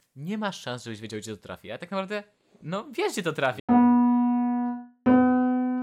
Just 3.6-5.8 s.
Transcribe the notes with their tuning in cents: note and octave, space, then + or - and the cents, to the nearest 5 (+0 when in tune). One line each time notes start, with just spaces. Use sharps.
B3 -25
B3 +35